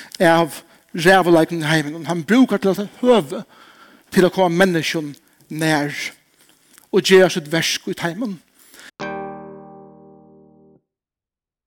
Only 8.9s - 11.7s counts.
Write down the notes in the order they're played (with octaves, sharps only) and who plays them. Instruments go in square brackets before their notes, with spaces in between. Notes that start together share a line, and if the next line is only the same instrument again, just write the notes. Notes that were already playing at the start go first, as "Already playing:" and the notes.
[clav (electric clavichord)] D#2 G3 G5